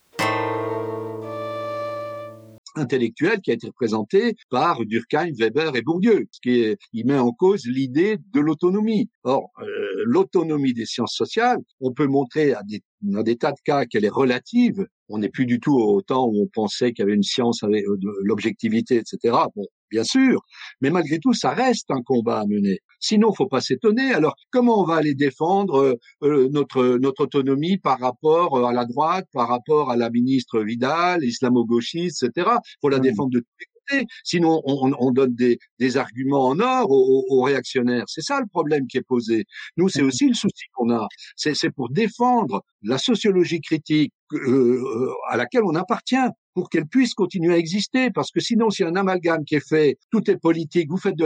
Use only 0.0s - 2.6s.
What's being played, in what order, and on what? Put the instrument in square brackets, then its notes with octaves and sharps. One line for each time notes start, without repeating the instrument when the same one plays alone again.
[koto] A2 [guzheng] A3 D#4 C5 [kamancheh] A#4
[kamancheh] D5